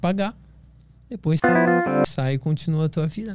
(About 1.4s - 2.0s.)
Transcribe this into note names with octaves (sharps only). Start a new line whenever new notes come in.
F3 B3 F4
E4
F4
D3 G3 C4